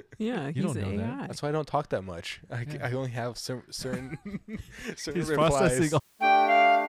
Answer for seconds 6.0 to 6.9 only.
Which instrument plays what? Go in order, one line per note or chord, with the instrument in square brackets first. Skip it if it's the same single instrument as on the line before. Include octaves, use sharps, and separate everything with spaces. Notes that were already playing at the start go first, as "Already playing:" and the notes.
[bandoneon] A3 D4 G4 [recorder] G5
[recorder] F5